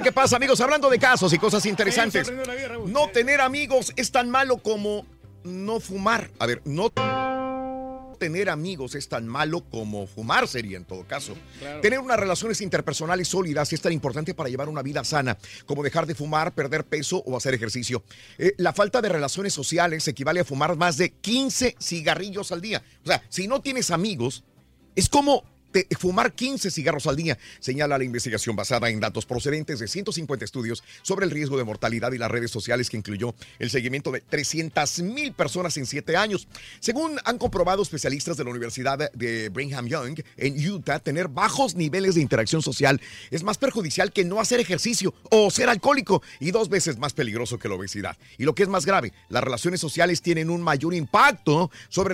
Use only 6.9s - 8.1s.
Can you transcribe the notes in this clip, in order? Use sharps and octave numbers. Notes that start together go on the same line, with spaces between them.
C4